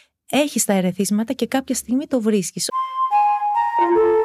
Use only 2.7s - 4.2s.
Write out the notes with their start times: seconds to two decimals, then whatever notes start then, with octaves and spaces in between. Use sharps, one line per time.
2.73 C6
3.11 G#5
3.55 A#5
3.80 F4
3.94 A4